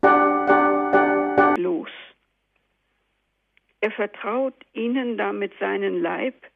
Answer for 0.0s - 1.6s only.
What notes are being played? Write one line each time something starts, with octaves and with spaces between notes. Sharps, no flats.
D4 G4 D5 F#5
D4 G4 D5 F#5
D4 G4 D5 F#5
D4 G4 D5 F#5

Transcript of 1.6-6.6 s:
los. Er vertraut ihnen damit seinen Leib,